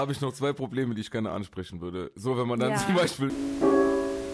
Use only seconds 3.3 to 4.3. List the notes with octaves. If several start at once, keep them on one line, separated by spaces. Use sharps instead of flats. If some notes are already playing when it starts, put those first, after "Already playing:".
Already playing: C#4 E4
C#4 E4 G4 C#5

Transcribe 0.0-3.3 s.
habe ich noch zwei Probleme, die ich gerne ansprechen würde. So, wenn man dann Ja. zum Beispiel